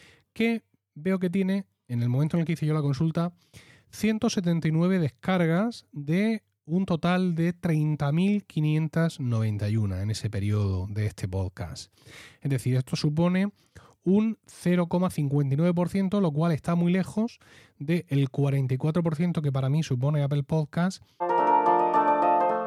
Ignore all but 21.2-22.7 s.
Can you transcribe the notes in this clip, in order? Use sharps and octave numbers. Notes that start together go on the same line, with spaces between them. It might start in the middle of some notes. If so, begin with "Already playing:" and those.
Already playing: F3 C5 D5
A#4
A3 D4
A#4
F3 D5
D#5
A3 D4 D5
D5
F3 D#5
C5
A3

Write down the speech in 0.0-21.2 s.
que veo que tiene, en el momento en el que hice yo la consulta, 179 descargas de un total de 30.591 en ese periodo de este podcast. Es decir, esto supone un 0,59%, lo cual está muy lejos del 44% que para mí supone Apple Podcast,